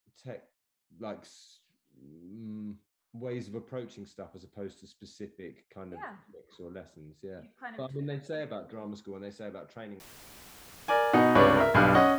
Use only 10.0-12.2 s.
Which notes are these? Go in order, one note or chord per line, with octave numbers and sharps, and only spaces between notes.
A#4 D5 G#5
B2 D#4 F#5
C#2 G2 C3 B4 C#5 D5
A#4 E5
B1 G2 F5 F#6
C#4 D#5 F#5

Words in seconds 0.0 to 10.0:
tech, like mm, ways of approaching stuff as opposed to specific kind of yeah. tricks or lessons. Yeah. Kind of but I mean, they say about drama school and they say about training,